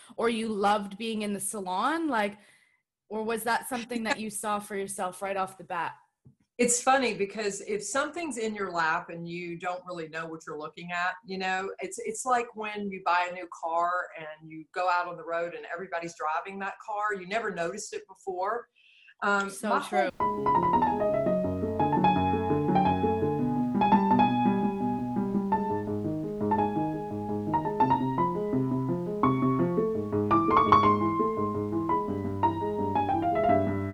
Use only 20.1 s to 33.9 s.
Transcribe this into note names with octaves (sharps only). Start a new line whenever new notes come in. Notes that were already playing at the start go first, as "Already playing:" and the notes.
G#3 B5
C#3
B5
F3 A#5
B5
E2 A#5
A5
G#3 G#5
D#5
C#3 E5
F#3 D#5
F#2
A3
D3 G#5
F#3 A5
G#5
F#2
A3
D3
F#3
G5
F#2 G#5
A3
D3
B2
B2
G3
G#5
G3 A5
B2 A5
G#5
B2
G3
G3
B2
B2
G3
G3
G#3 A5
G#2
G#2
D#3
G#3
G#2
A5
G#2 G#5
D#3
G#3
G#2
G#2
D#3
A#5
G#3 A5
C3 A5
A#5
C3
F3 B5
G#3
C3
C3
F3
G#3
C3 C#6
C3
F3
A3
G#2
G#2
E3 D6
A3 C6
C#6
G#2
C#6
G#2 C6
E3
A3
G#2
G#2
E3
G#3 B5
G2
G2
E3 A#5
G#3
G2
G2 G#5
E3 G5
F5
G#3 E5
F5
G2 E5
G2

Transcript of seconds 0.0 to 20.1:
Or you loved being in the salon? Like or was that something that you saw for yourself right off the bat? It's funny because if something's in your lap and you don't really know what you're looking at you know it's it's like when you buy a new car and you go out on the road and everybody's driving that car. You never noticed it before um so true.